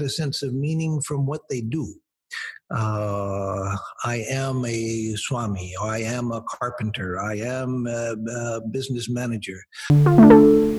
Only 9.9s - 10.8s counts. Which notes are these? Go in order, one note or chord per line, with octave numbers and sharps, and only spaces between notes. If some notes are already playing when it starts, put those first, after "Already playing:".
Already playing: D3
F4
A3 D4
A4